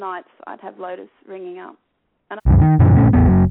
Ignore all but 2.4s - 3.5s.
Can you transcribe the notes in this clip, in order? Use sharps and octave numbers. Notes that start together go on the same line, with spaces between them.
C2 F#2
D#3
F#2 A#2 D3 F3
G1 A#2 A3 C#4
A1 E2 B3
F#1 F#3